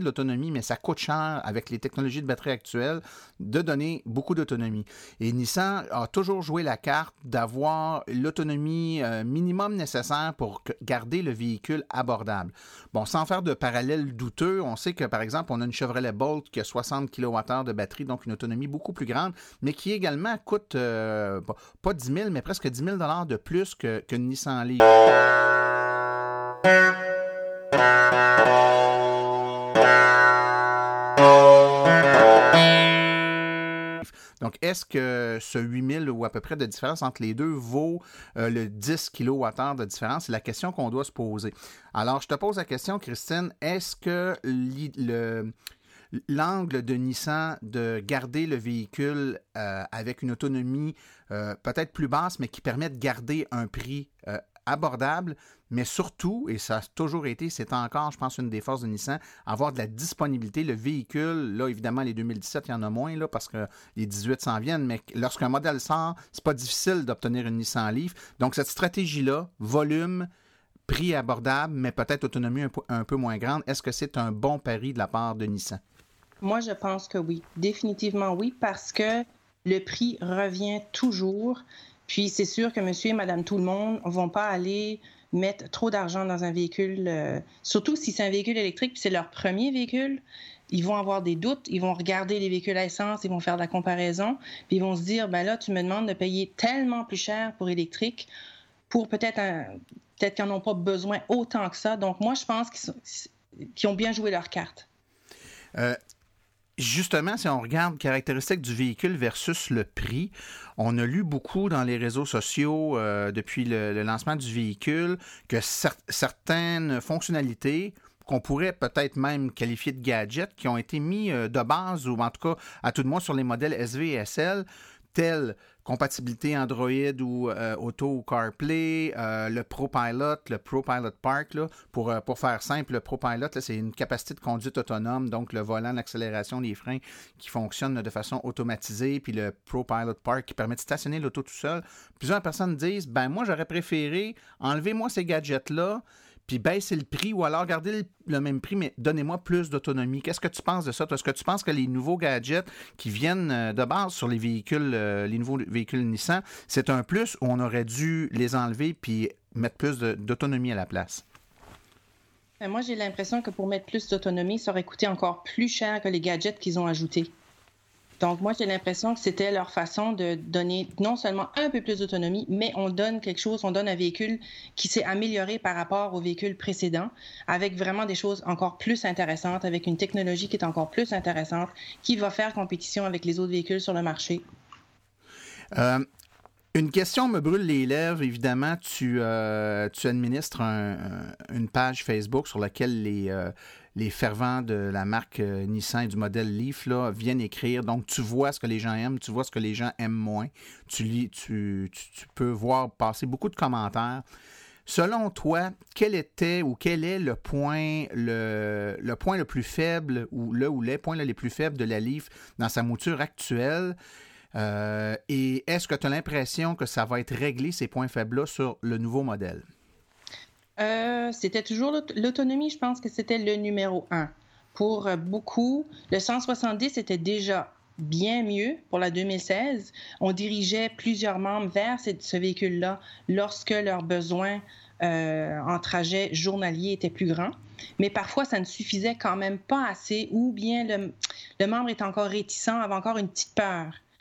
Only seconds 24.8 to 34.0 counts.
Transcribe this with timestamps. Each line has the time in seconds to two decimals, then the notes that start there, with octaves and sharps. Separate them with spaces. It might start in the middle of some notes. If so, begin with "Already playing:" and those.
Already playing: A2
25.07 B2
26.64 F#3
27.72 C#3
27.78 B2
28.12 B2
28.38 A2
28.45 B2
29.75 A2
29.81 B2
31.17 C#3
31.85 E3
32.03 C#3
32.14 B2
32.19 A2
32.36 B2
32.53 E3